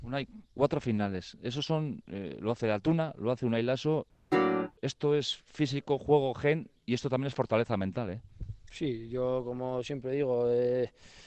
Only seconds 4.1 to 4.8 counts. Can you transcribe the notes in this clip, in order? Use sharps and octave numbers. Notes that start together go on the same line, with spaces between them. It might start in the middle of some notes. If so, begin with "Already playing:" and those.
A2 F#3 A#3 D4 F#4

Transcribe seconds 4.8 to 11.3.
Esto es físico, juego, gen y esto también es fortaleza mental, ¿eh? Sí, yo como siempre digo,